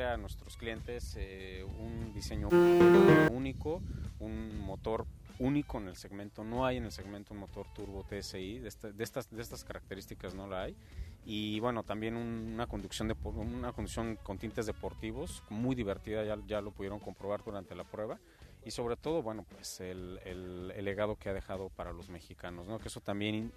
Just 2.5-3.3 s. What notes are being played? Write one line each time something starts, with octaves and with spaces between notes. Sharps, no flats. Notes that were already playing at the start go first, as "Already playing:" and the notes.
Already playing: F3
F3
G3
D#3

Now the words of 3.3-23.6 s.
único, un motor único en el segmento. No hay en el segmento un motor turbo TSI, de, de, estas, de estas características no la hay. Y bueno, también una, conducción de, una conducción con tintes deportivos, muy divertida, ya, ya lo pudieron comprobar durante la prueba y sobre todo, bueno, pues el, el, legado que ha dejado para los mexicanos, ¿no? Que eso también